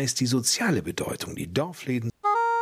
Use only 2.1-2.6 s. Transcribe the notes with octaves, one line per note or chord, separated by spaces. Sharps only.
G#4
A#4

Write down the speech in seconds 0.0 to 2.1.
es die soziale Bedeutung, die Dorfläden